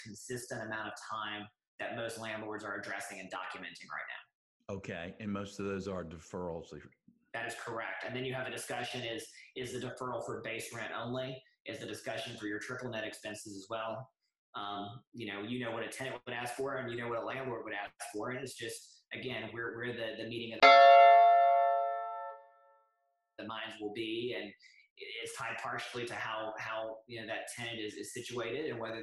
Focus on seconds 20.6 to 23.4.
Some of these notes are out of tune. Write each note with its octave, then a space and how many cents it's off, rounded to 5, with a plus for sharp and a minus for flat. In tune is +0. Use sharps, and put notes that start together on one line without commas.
A4 +15 C#5 +0 F5 -15